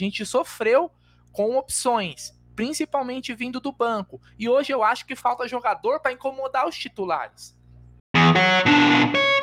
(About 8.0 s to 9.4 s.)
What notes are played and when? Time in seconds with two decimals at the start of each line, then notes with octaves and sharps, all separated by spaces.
8.15 E2
8.36 C#5 F#5
8.66 B2 D4
9.15 C#5